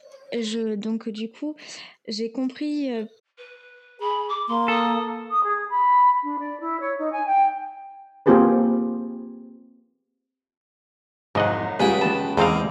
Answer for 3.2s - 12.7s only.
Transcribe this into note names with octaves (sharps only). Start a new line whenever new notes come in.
B4
G#4 B5
D6
A#3 C6
A4 D#6
D#6
G#4
B5
D4
D5
E4
C#5
D#4
G#5
G5
A#3 C4 F4 G4 G#4 B4
C2 F2 G#2 F#3 D#5 F#5
C#2 G3 B3 F4 F#4 G5 G#5
F2 B4 A5
E2 E3 G#3 A#3 C4 F5